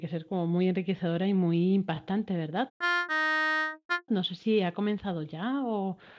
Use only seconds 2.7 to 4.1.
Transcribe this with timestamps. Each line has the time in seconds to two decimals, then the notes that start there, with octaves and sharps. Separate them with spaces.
2.81 F4
3.10 D#4
3.90 F4